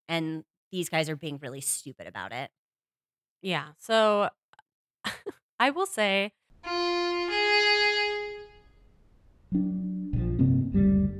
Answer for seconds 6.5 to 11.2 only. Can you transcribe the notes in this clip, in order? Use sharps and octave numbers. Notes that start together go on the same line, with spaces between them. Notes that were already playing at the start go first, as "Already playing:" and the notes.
F4
G#4
F#3 D4
A#1 F3
G2 C3 A#3 C4
F#1 D2 G3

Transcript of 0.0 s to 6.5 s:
And these guys are being really stupid about it. Yeah. So I will say